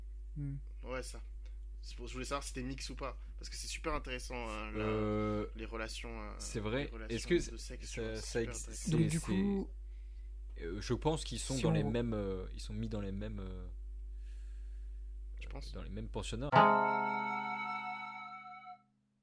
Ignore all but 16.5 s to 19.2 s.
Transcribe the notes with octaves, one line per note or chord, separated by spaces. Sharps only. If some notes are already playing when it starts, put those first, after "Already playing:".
C3 G#3 F#5 A5 A#5 E6 F6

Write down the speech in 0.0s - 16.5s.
Hmm. Ouais, ça. Je voulais savoir si c'était mix ou pas. Parce que c'est super intéressant, hein, la- Euh, les relations. euh, c'est vrai. Est-ce que de sexe, ça- ça existe-. Donc, du coup, Euh, je pense qu'ils sont Si dans on- les mêmes. euh, ils sont mis dans les mêmes. euh, Je pense. Dans les mêmes pensionnats,